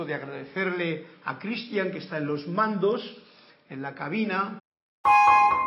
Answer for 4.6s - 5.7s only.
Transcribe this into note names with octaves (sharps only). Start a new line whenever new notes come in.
G#5 C6
C6
C6